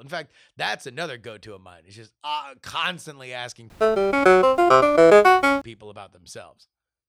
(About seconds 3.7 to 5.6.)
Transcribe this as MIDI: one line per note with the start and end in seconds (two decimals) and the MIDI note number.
3.81 3.92 57
3.96 4.09 55
4.13 4.23 61
4.25 4.41 54
4.43 4.52 60
4.58 4.65 65
4.70 4.79 48
4.82 4.94 62
4.97 5.09 52
5.11 5.20 56
5.25 5.37 66
5.43 5.57 61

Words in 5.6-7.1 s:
people about themselves.